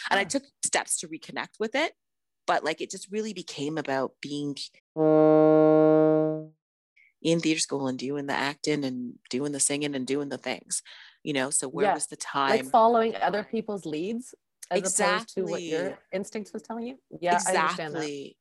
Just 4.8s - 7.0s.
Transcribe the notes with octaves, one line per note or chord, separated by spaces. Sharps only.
D#3